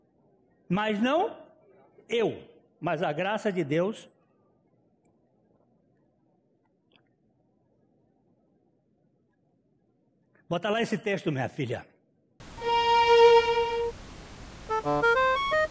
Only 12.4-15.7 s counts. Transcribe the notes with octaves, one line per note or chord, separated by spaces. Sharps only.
A#4
A4
D3
A#4
C5
C#6
D#5